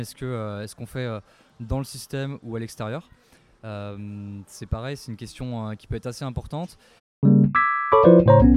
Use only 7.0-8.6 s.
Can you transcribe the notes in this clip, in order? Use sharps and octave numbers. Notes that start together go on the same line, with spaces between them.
C#3 G3 A#3
D6 E6 G#6 B6
A4 C#5 B5 C#6 D6
F3 E4 F4 B4 C5 D5
A2 C#3 C5 C#5 A#5
B1 B3 C#4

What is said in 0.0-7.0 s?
Est-ce euh, qu'on fait euh, dans le système ou à l'extérieur? C'est pareil, c'est une question euh, qui peut être assez importante.